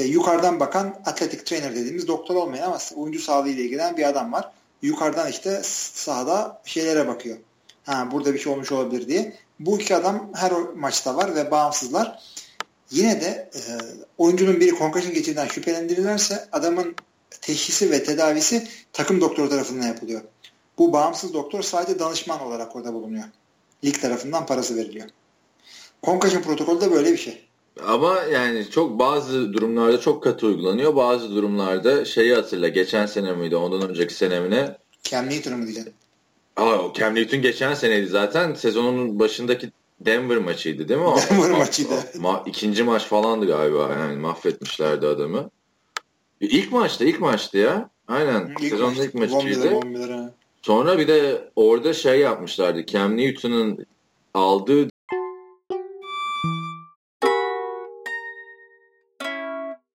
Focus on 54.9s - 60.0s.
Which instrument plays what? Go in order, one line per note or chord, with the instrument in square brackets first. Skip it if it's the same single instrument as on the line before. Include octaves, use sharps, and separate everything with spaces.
[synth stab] F#4 A5 C6
F#4 G4
[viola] D6
[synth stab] E3
[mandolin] F#4 B5 [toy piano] G4 A#4 G#5
[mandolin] A#5
C#4 E4